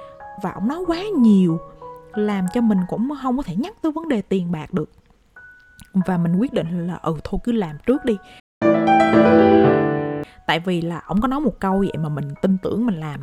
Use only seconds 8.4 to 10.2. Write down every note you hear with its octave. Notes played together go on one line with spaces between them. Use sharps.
A2 E3 D5
E5
G5
E5
A2 E3 D5
B4
E4
G4
E4
D3 D4